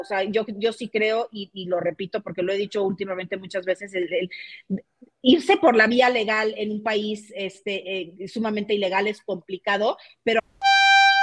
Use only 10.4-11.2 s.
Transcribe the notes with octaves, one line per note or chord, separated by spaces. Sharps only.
G5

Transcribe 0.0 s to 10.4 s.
O sea, yo, yo sí creo, y, y lo repito porque lo he dicho últimamente muchas veces, el, el, irse por la vía legal en un país este, eh, sumamente ilegal es complicado, pero